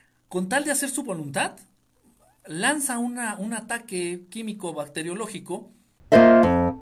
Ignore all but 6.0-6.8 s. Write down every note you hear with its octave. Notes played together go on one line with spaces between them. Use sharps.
A#3 F4 A#4 C5 D#5 E5
F2